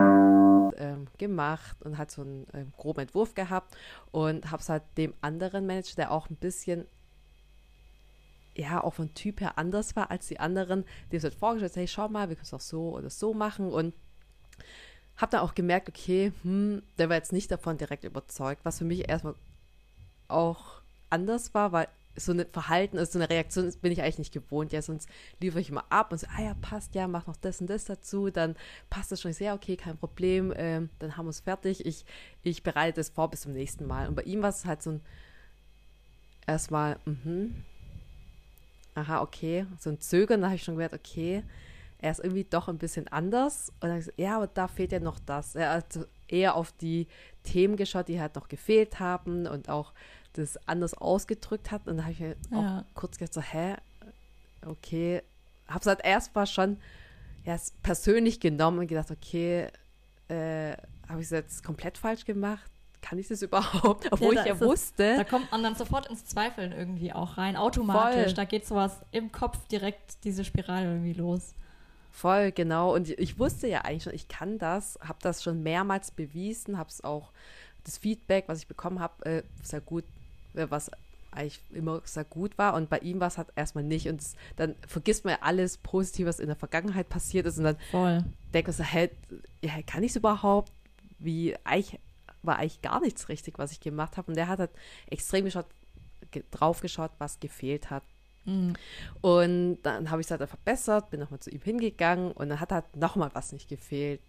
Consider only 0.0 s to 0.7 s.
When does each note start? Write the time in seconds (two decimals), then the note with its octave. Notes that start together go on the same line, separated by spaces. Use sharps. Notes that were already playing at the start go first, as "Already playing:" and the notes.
Already playing: G2